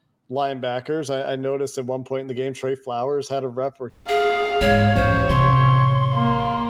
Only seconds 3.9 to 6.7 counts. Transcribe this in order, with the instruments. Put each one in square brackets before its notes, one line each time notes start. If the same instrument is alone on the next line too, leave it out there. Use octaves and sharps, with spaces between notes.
[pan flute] G#4 [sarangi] F5
[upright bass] G#2 [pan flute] C#5
[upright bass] A1 F2 [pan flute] C5 [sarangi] C#5
[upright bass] A1 C3 [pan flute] C6
[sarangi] A#3